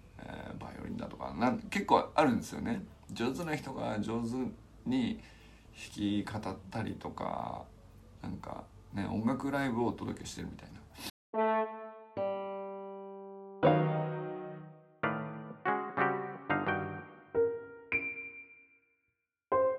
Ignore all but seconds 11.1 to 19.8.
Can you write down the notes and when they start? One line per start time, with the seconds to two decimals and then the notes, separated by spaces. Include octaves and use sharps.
11.33 A3
12.17 G3
13.63 D#3 F#3 D#4 B4 C#5 F5
15.03 A2 D#3 B4 D5 F5
15.66 G#3 C#4 F#4
15.97 C#3 G3 C4 F#4 G4
16.50 G1 D3 D#4 F5
16.67 G2 D#3 F#4 G5
17.35 A#4
17.92 D7
19.52 C5